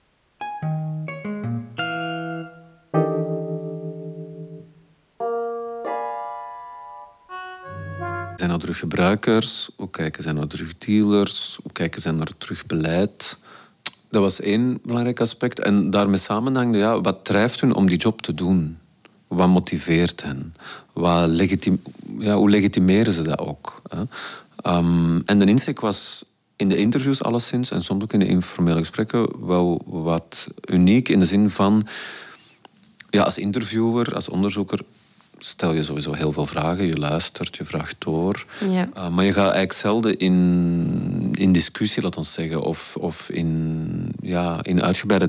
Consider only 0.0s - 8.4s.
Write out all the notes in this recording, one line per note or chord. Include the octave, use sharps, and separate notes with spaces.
G#5
D#3
C#5
G#3
A#2
E3 F5
D#3 E3 D4 G4 A4 D#5
A#3
D5 F5 G#5 B5
F#4
E2 G2 D#3 C#5
F4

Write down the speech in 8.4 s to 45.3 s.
zij naar teruggebruikers? Hoe kijken zij naar terugdealers? Hoe kijken zij naar terugbeleid? Dat was één belangrijk aspect. En daarmee samenhangde, ja, wat drijft hun om die job te doen? Wat motiveert hen? Wat legitim ja, hoe legitimeren ze dat ook? Hè? Um, en de insteek was in de interviews alleszins en soms ook in de informele gesprekken wel wat uniek in de zin van ja, als interviewer, als onderzoeker, stel je sowieso heel veel vragen. Je luistert, je vraagt door. Ja. Uh, maar je gaat eigenlijk zelden in, in discussie, laat ons zeggen, of, of in, ja, in uitgebreide